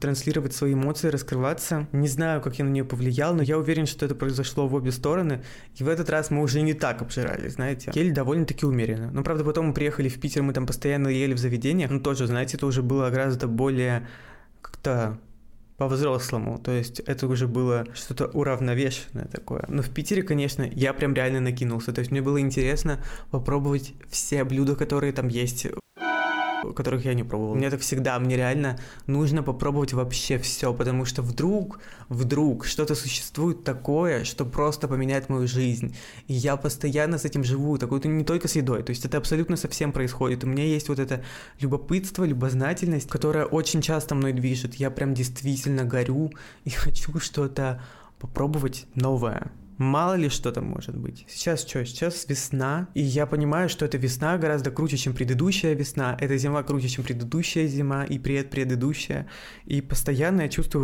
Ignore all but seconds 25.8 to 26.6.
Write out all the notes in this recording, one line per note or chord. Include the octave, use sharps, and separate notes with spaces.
D#4 E4 F#5 G5